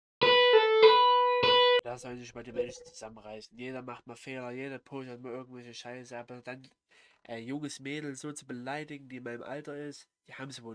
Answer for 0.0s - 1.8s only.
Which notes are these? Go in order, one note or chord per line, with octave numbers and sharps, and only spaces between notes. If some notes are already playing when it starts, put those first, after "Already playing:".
B4
A4
B4
B4